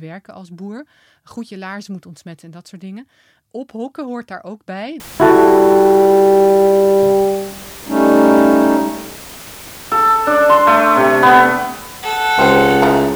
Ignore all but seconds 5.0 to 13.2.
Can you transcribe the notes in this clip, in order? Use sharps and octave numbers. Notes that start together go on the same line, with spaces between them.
G3 E4 F#4 A4
G3 A3 C#4 D#4
A4
D4
C6
A3
C3
B3
A4 F#5
C#2 C4 G4 C5
A3 E4 A#5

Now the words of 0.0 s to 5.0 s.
werken als boer. Goed je laarzen moet ontsmetten en dat soort dingen. Ophokken hoort daar ook bij.